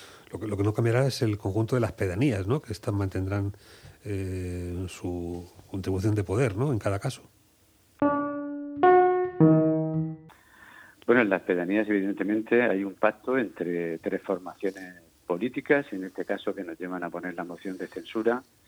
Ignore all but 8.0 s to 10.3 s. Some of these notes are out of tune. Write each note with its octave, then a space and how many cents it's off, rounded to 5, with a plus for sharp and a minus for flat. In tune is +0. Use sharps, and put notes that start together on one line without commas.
D4 -30
F#4 -30
D#3 +30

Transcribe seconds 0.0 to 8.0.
Lo que, lo que no cambiará es el conjunto de las pedanías, ¿no? Que estas mantendrán eh, su contribución de poder, ¿no? En cada caso.